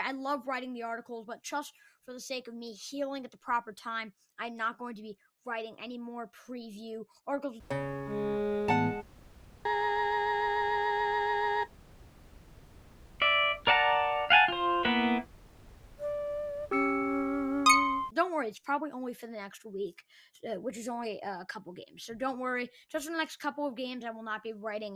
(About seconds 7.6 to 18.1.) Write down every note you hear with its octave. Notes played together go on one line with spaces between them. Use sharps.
C#3 C#5
G#3
A2 E3 B3 F#5 A5
G#4 A#5
D5 E5
A#4 D5 F#5 A5 A#5
F5 F#5 G#5 A5
F4 C5
A#3 B3 E4 B4
D5
C#4 G4 E6 C#7
C6 D#6 C#7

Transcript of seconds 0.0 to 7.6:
I love writing the articles, but just for the sake of me healing at the proper time, I'm not going to be writing any more preview articles.